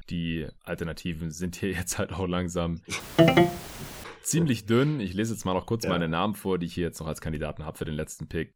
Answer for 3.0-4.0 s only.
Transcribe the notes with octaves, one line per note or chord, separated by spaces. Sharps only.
E3
C4
F3